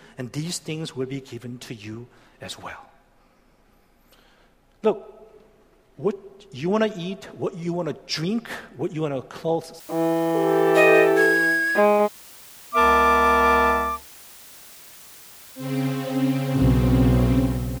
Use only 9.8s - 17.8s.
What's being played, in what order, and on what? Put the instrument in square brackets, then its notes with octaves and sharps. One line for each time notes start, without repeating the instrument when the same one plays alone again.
[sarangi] E3
[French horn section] G4 A4
[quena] D#5
G#6
[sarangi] G#3
[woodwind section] C#2 B3 A#4 E5 A5 D6
[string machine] C#3 C4
[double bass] B1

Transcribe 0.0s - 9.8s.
and these things will be given to you as well. Look, what you want to eat, what you want to drink, what you want to clothe